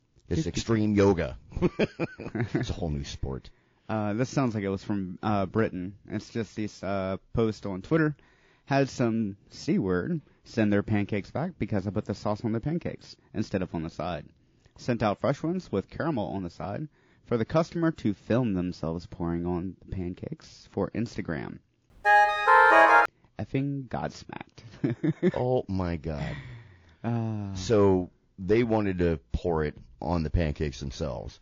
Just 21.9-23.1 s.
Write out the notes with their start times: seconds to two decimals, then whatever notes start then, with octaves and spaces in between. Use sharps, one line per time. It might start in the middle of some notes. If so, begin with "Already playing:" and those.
22.05 G#4 D#5 G#5
22.28 D#6
22.47 A4 A#4 C5
22.71 E4 G#4 C#5 D#5
22.89 A#4 F5 G#5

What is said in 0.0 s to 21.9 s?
This extreme yoga. it's a whole new sport. Uh, this sounds like it was from uh, Britain. It's just this uh, post on Twitter had some c word send their pancakes back because I put the sauce on the pancakes instead of on the side. Sent out fresh ones with caramel on the side for the customer to film themselves pouring on the pancakes for Instagram.